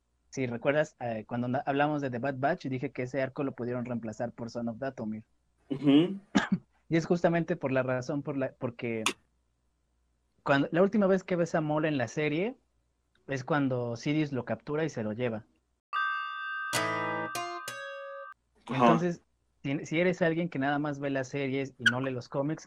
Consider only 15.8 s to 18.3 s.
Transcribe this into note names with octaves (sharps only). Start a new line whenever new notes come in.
D6 D#6 G6
A2 E3 D#4
F4
C#5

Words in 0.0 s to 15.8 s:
si recuerdas, eh, cuando hablamos de The Bad Batch, dije que ese arco lo pudieron reemplazar por Son of Datomir. Uh -huh. y es justamente por la razón, por la, porque cuando, la última vez que ves a Maul en la serie es cuando Sidious lo captura y se lo lleva.